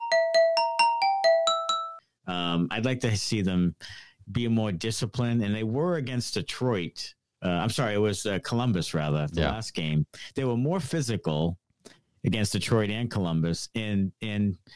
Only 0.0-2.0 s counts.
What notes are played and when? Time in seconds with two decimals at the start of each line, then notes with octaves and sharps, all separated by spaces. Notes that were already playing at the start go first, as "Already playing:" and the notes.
Already playing: A#5
0.12 E5
0.34 E5
0.57 A#5
0.79 A#5
1.02 G5
1.24 E5
1.47 E6
1.69 E6